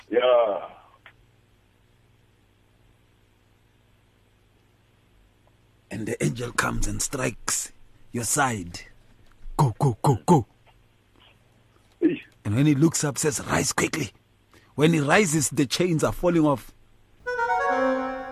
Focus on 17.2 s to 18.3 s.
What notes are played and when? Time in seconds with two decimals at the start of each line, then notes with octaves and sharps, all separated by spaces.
17.27 B4
17.38 A#4
17.48 F#5
17.59 C#5
17.70 C4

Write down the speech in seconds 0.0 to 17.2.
Yeah, And the angel comes and strikes your side. Go, go, go, go. And when he looks up, says, Rise quickly. When he rises, the chains are falling off